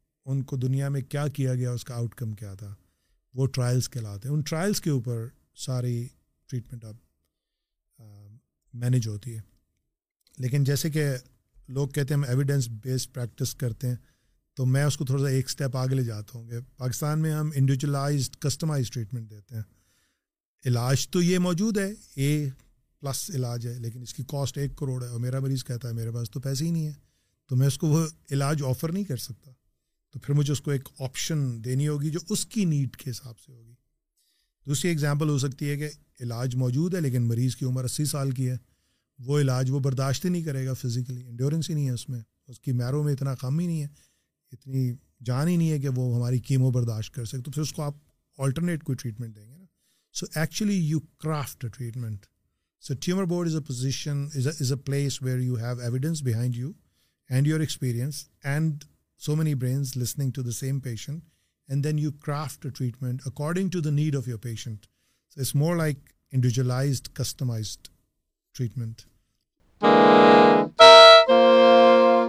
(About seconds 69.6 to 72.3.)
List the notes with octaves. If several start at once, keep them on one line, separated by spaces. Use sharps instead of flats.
D3 E3 G#3 A#3
A#4 E5
A#3 F4 C5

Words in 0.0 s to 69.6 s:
ان کو دنیا میں کیا کیا گیا، اس کا آؤٹ کم کیا تھا؟ وہ ٹرائلس کہلاتے ہیں ان ٹرائلس کے اوپر ساری ٹریٹمنٹ اب مینیج ہوتی ہے۔ لیکن جیسے کہ لوگ کہتے ہیں ہم ایویڈنس بیسڈ پریکٹس کرتے ہیں، تو میں اس کو تھوڑا سا ایک اسٹیپ آگے لے جاتا ہوں کہ پاکستان میں ہم انڈیویجولائزڈ کسٹمائز ٹریٹمنٹ دیتے ہیں۔ علاج تو یہ موجود ہے اے پلس علاج ہے، لیکن اس کی کاسٹ ایک کروڑ ہے اور میرا مریض کہتا ہے میرے پاس تو پیسے ہی نہیں ہے تو میں اس کو وہ علاج آفر نہیں کر سکتا۔ تو پھر مجھے اس کو ایک آپشن دینی ہوگی جو اس کی نیڈ کے حساب سے ہوگی۔ دوسری ایگزامپل ہو سکتی ہے کہ علاج موجود ہے، لیکن مریض کی عمر اسی سال کی ہے۔ وہ علاج وہ برداشت ہی نہیں کرے گا فزیکلی انڈیورنس ہی نہیں ہے اس میں۔ اس کی میروں میں اتنا کم ہی نہیں ہے، اتنی جان ہی نہیں ہے کہ وہ ہماری کیمو برداشت کر سکے۔ تو پھر اس کو آپ آلٹرنیٹ کوئی ٹریٹمنٹ دیں گے نا۔ So actually you craft a treatment so tumour board is a position is a place where you have evidence behind you and your experience and so many brains listening to the same patient and then you craft a treatment according to the need of your patient so it's more like individualised customised treatment